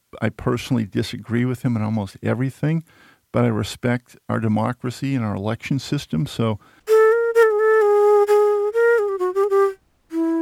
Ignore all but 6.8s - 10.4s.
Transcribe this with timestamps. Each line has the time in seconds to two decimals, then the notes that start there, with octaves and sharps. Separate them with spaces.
6.89 A4
7.12 A#4
7.35 A#4
7.43 A4
7.51 G#4
7.59 A4
7.82 G#4
8.28 G#4
8.73 A#4
8.99 G#4
9.09 G4
9.19 F#4
9.34 G4
9.44 G#4
9.50 G4
10.12 E4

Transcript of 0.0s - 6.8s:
I personally disagree with him in almost everything, but I respect our democracy and our election system. So